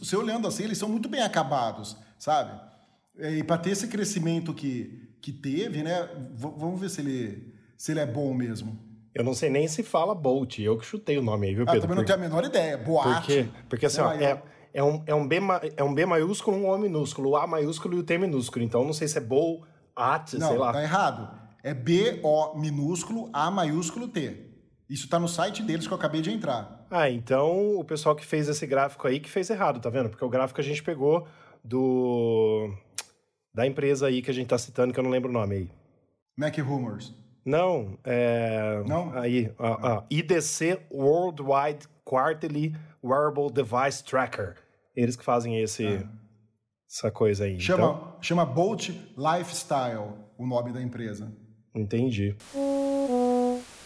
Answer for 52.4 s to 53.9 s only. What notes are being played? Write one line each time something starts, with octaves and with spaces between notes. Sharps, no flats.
C#4
B3